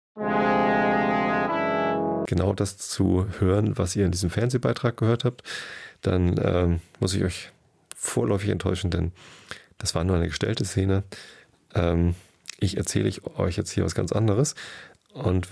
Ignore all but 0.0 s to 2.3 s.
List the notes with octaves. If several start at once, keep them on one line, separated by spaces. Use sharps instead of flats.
D2 C3 F3 G#3
F#2 C#3 E3 G#3 D4 E4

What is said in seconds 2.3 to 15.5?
genau das zu hören, was ihr in diesem Fernsehbeitrag gehört habt, dann ähm, muss ich euch vorläufig enttäuschen, denn das war nur eine gestellte Szene. Ähm, ich erzähle euch jetzt hier was ganz anderes. Und